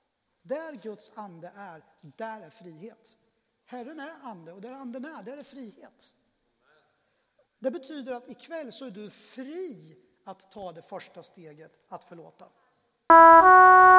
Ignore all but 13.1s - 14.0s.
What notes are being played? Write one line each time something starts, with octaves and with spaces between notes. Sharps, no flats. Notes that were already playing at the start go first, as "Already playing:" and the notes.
Already playing: E4
F#4